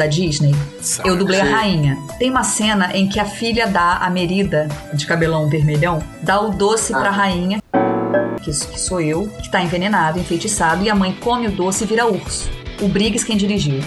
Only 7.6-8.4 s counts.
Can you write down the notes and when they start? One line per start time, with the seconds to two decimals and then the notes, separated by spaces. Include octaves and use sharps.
7.74 A#2 F#3 B3 C#4 E4 A4 C#5
8.14 D4 D5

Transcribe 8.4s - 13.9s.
que, que sou eu, que tá envenenado, enfeitiçado, e a mãe come o doce e vira urso. O Briggs quem dirigiu,